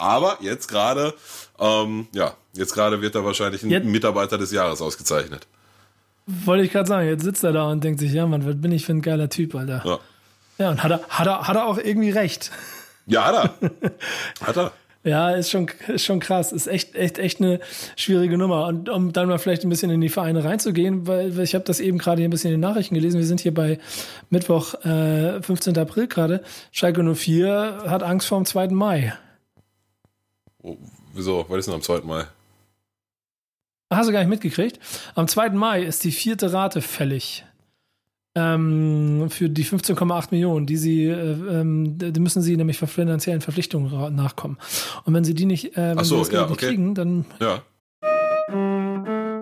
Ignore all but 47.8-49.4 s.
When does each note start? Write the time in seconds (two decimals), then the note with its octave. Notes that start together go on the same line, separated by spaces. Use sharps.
48.04 D#5
48.50 G3
49.07 A3